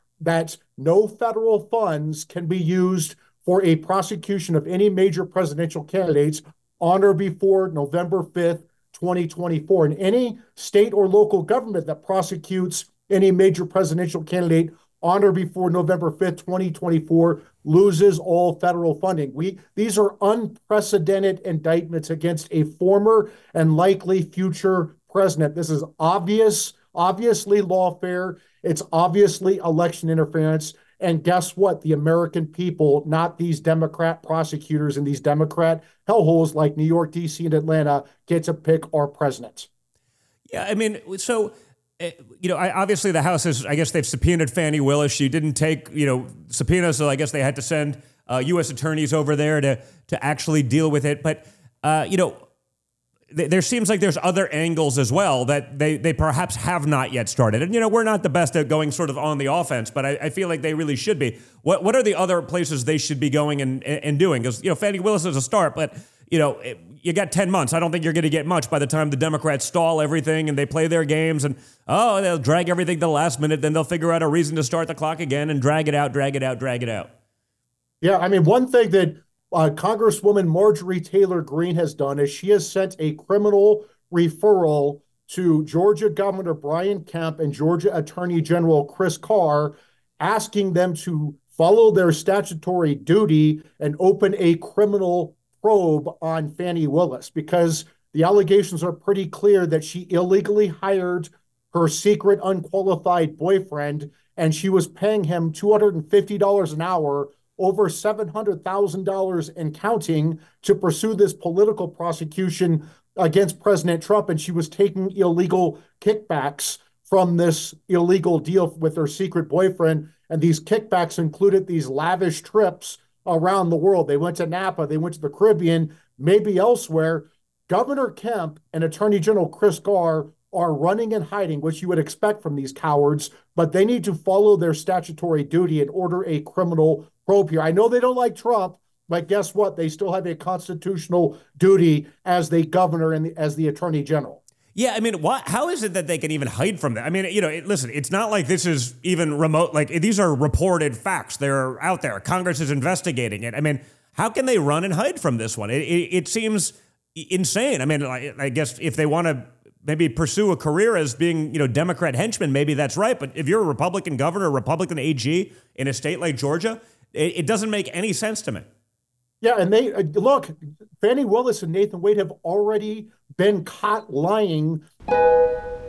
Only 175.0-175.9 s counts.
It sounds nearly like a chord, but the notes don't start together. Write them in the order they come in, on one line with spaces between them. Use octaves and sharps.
G#5 B4 D#5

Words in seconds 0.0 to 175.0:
that no federal funds can be used for a prosecution of any major presidential candidates on or before November 5th, 2024. And any state or local government that prosecutes any major presidential candidate on or before November 5th, 2024, loses all federal funding. We these are unprecedented indictments against a former and likely future president. This is obvious, obviously lawfare. It's obviously election interference. And guess what? The American people, not these Democrat prosecutors and these Democrat hellholes like New York, D.C., and Atlanta, get to pick our president. Yeah, I mean, so you know, I, obviously the House is, I guess they've subpoenaed Fani Willis. She didn't take, you know, subpoena, so I guess they had to send uh, U.S. attorneys over there to to actually deal with it. But uh, you know, th- there seems like there's other angles as well that they they perhaps have not yet started. And you know, we're not the best at going sort of on the offense, but I, I feel like they really should be. What what are the other places they should be going and and doing? Because you know, Fani Willis is a start, but you know, you got 10 months. I don't think you're going to get much by the time the Democrats stall everything and they play their games and, oh, they'll drag everything to the last minute. Then they'll figure out a reason to start the clock again and drag it out, drag it out, drag it out. Yeah. I mean, one thing that uh, Congresswoman Marjorie Taylor Greene has done is she has sent a criminal referral to Georgia Governor Brian Kemp and Georgia Attorney General Chris Carr, asking them to follow their statutory duty and open a criminal probe on Fani Willis because the allegations are pretty clear that she illegally hired her secret unqualified boyfriend and she was paying him $250 an hour over $700,000 and counting to pursue this political prosecution against President Trump. And she was taking illegal kickbacks from this illegal deal with her secret boyfriend. And these kickbacks included these lavish trips around the world. They went to Napa, they went to the Caribbean, maybe elsewhere. Governor Kemp and Attorney General Chris Carr are running and hiding, which you would expect from these cowards, but they need to follow their statutory duty and order a criminal probe here. I know they don't like Trump, but guess what? They still have a constitutional duty as the governor and the, as the attorney general. Yeah, I mean, what? How is it that they can even hide from that? I mean, you know, it, listen, it's not like this is even remote. Like these are reported facts; they're out there. Congress is investigating it. I mean, how can they run and hide from this one? It, it, it seems insane. I mean, I, I guess if they want to maybe pursue a career as being, you know, Democrat henchman, maybe that's right. But if you're a Republican governor, Republican AG in a state like Georgia, it, it doesn't make any sense to me. Yeah, and they uh, look, Fani Willis and Nathan Wade have already been caught lying